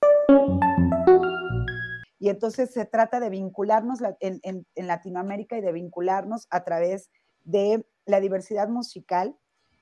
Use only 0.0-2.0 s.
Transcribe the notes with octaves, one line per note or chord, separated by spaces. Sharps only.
D5
C#4
F#2
A5
F2
E5
F#4
F6
A#1
G#6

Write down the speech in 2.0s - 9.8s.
y entonces se trata de vincularnos en, en, en Latinoamérica y de vincularnos a través de la diversidad musical.